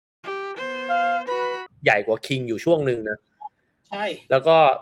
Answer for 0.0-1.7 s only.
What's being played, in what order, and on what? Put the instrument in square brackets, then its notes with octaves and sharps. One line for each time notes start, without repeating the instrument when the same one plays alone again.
[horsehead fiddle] G4
B3 C5
[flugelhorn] F5
[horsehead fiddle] F#4 B5 [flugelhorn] B4